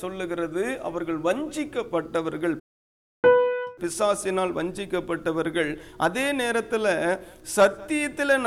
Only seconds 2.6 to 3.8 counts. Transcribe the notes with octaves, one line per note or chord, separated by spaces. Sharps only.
B4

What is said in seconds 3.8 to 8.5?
பிசாசினால் வஞ்சிக்கப்பட்டவர்கள். அதே நேரத்தில் சத்தியத்தில்